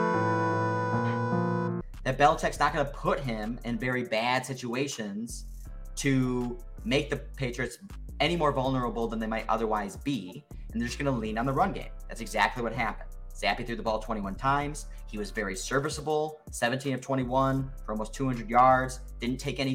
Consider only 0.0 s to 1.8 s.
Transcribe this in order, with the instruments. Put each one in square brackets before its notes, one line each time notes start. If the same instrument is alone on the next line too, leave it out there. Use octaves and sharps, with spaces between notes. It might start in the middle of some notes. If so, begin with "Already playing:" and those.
Already playing: [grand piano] F3 A3 [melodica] B4
[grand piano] A2
A2
A#2
F3